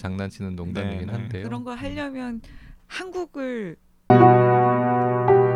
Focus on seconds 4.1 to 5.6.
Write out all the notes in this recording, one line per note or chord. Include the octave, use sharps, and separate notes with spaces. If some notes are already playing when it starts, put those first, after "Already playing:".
Already playing: B2 G3 F#4
F#4
G4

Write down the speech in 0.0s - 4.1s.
장난치는 농담이긴 네, 네. 한데요. 그런 거 하려면 한국을